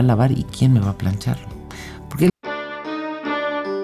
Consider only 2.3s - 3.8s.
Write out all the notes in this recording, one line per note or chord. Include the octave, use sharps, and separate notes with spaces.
D2 D4
D3 D#4
D2 D4
G3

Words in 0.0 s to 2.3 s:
a lavar y quién me va a planchar. Porque